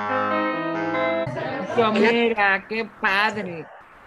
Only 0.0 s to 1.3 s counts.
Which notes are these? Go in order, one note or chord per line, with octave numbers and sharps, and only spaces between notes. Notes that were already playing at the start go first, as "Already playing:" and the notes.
Already playing: G#2
C4
D#4
E3
G#2
C4 E4